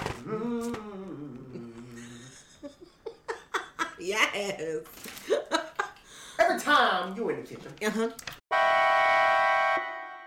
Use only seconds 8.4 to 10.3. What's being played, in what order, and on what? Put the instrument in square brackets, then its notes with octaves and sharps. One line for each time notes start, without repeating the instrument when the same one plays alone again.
[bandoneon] D#5 E5 F#5 G5 B5 C#6